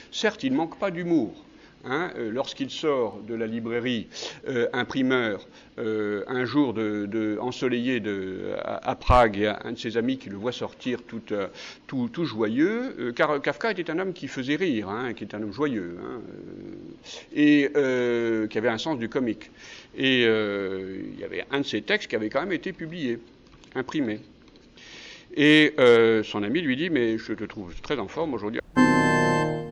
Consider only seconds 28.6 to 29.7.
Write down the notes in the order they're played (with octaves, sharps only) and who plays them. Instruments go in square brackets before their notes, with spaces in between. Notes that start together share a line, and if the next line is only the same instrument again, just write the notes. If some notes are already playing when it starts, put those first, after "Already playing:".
[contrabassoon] B1 [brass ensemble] A#2 D#3 [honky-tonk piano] C4 [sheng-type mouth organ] A5 C6 G6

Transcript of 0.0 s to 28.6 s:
Certes, il manque pas d'humour, Hein, euh, lorsqu'il sort de la librairie euh, imprimeur euh, un jour de, ensoleillé à, Prague un de ses amis qui le voit sortir tout, tout, joyeux, car Kafka était un homme qui faisait rire, hein, qui était un homme joyeux, hein, et qui avait un sens du comique. Et il y avait un de ses textes qui avait quand même été publié, imprimé. Et euh, son ami lui dit mais je te trouve très en forme aujourd'hui.